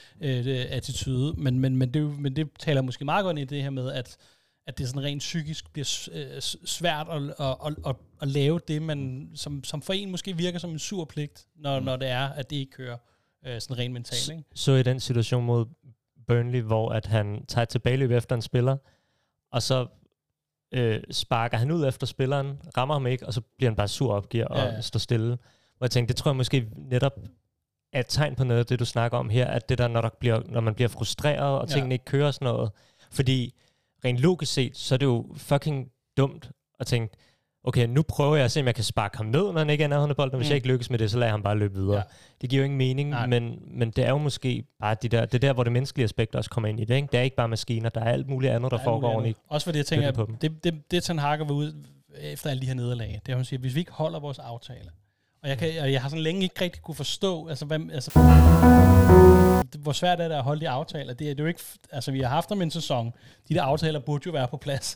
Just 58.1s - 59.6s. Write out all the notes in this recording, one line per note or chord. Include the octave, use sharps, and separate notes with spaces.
D#2 D#3 B3
E2
B3
F#2
E2 F#3